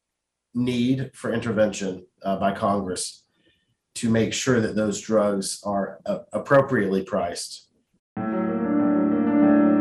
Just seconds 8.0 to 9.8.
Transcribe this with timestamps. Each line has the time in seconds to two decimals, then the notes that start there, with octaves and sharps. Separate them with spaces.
8.17 A2
8.32 F#3
8.48 A#3
8.64 D4
8.80 A2
8.95 F#3
9.11 A#3
9.27 D4
9.43 A2
9.58 F#3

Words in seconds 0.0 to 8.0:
need for intervention uh, by Congress to make sure that those drugs are uh, appropriately priced